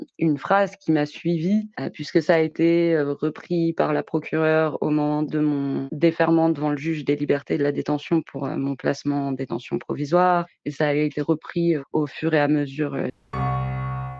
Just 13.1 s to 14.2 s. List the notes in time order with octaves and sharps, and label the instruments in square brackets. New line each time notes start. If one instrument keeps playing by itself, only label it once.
[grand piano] C2 C#6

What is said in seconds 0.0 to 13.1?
une phrase qui m'a suivie puisque ça a été repris par la procureure au moment de mon déferment devant le juge des libertés de la détention pour mon placement en détention provisoire. Et ça a été repris au fur et à mesure